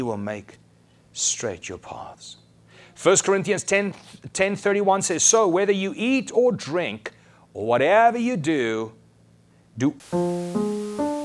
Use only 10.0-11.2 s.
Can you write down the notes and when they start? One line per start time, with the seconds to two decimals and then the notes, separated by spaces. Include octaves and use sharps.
10.12 F3
10.55 G#3
10.99 D4